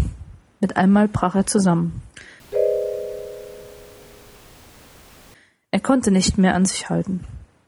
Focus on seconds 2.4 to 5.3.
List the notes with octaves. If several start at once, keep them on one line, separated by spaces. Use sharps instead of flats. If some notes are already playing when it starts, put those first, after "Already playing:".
G#4 B4 C5 D5 D#5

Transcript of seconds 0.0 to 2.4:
Mit einmal brach er zusammen.